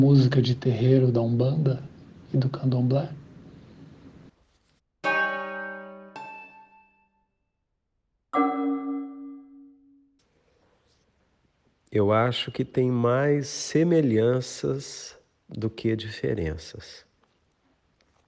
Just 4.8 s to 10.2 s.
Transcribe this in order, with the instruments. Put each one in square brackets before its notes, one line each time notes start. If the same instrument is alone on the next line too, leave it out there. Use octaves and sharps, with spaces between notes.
[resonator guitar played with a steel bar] G3 D#4 C#5 G#5
A5
[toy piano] C#4 A#4 D5 F#5 D6 E6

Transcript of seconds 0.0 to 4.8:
música de terreiro da Umbanda e do Candomblé?